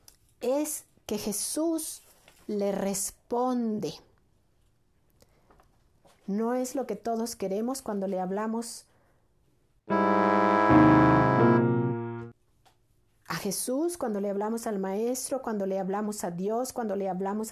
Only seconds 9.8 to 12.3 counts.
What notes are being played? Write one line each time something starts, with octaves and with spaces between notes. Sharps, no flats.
G#2 G3 E4
D#2 C3 D#3 F#3
A#2 A#3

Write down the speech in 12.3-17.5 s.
a Jesús, cuando le hablamos al Maestro, cuando le hablamos a Dios, cuando le hablamos